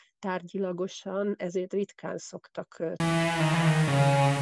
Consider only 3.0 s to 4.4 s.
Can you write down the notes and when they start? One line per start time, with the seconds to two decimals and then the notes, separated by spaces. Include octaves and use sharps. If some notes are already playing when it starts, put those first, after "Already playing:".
Already playing: E3
3.40 D#3
3.53 E3
3.66 D#3
3.88 C#3